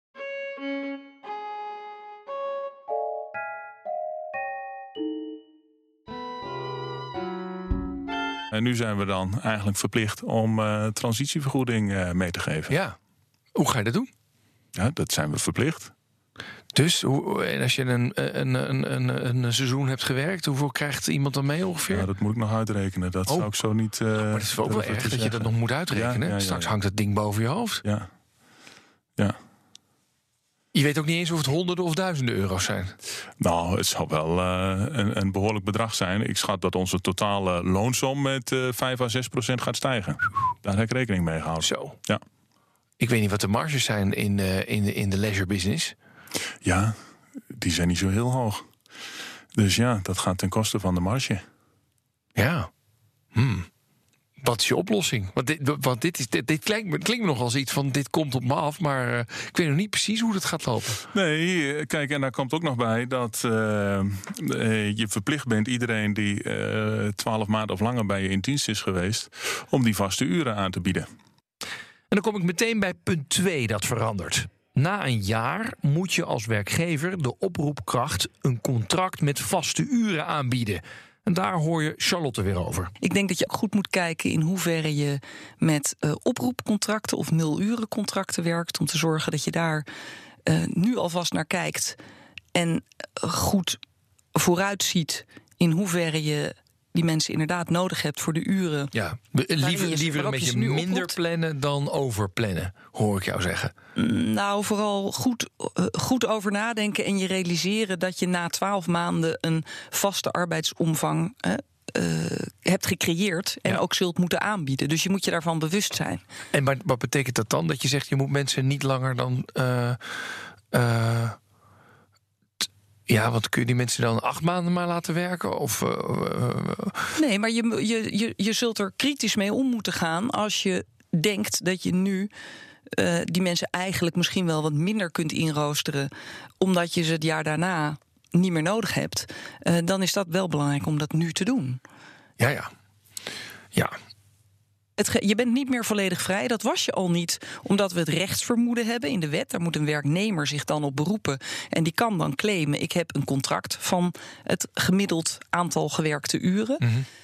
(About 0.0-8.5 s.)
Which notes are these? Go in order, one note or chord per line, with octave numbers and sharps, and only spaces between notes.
C#5
C#4
G#4
C#5
A4 D5 D#5 F5 G#5
E5 G#5 F6 G#6 B6 D#7
D#5 F5 F#5
C#5 G5 C#6 A#6 D#7
D#4 E4 A4 F#7
A3 B3 B5
C#2 C3 F4 G4
F#3 E4 F4 F#5
C#4
G4 A4 F5 A5 G6